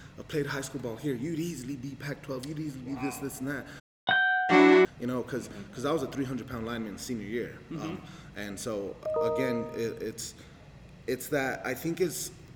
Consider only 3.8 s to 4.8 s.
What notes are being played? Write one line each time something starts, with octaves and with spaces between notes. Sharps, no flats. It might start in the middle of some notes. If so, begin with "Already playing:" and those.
F#5 G6
F#3 D4 E4 F#4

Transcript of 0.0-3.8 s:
uh, played high school ball here, you'd easily be Pac-12. You'd easily be this, this, and that.